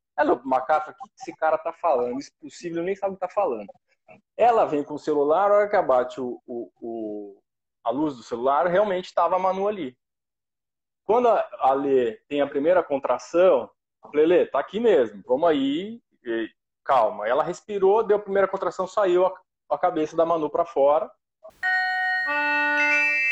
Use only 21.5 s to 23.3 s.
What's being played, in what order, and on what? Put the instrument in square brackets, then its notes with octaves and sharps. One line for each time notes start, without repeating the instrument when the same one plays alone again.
[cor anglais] F#5 [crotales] A#6
[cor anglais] D4
[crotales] C7 E7
D7 E7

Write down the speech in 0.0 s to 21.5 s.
Ela, Macafa, o que esse cara tá falando? Expulsivo, nem sabe o que tá falando. Ela vem com o celular, a hora que abate o, o, o a luz do celular, realmente estava a Manu ali. Quando a Lê tem a primeira contração, Lê, tá aqui mesmo, vamos aí, e, calma. Ela respirou, deu a primeira contração, saiu a, a cabeça da Manu para fora.